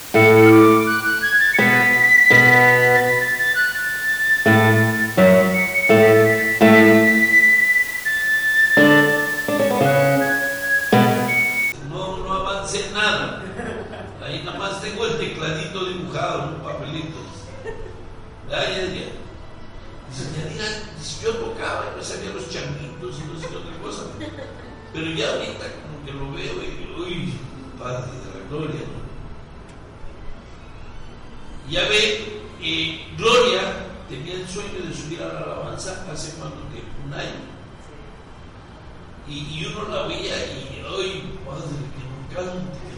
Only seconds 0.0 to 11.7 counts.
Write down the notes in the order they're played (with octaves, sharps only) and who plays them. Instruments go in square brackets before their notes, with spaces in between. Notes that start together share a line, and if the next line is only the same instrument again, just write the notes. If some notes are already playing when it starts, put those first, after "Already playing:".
[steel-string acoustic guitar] A2 A3 [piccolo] C#7
[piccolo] F6
D6
F#6
F#6
G#6
A6
C#7
[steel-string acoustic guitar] B2 B3 [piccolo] B6
[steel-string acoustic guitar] B2 B3
[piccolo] A6
B6
A6
A6
F#6
A6
[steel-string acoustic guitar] A2 A3
[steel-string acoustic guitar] F#2 F#3 [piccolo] B6
[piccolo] C#7
[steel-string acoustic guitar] A2 A3 [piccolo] C#7
[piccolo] B6
A6
B6
[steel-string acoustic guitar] A2 A3 [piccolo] B6
[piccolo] A6
[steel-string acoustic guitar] D3 D4
D4
C#4
B3
[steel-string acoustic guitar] C#3 C#4 [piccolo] F#6
[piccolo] G#6
[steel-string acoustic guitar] B2 B3
[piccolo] C#7